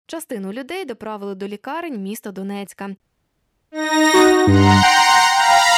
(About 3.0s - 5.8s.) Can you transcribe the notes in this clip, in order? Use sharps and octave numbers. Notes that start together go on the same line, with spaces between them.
D#4 A#6
F#4
G2 F#5 A#5 C6
G5
F5 A#5 B5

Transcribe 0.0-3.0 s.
Частину людей доправили до лікарень міста Донецька.